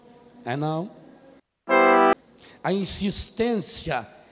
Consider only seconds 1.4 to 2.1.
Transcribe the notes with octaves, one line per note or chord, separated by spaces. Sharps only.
G3 B3 E4 G4 C5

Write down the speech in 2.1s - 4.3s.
A insistência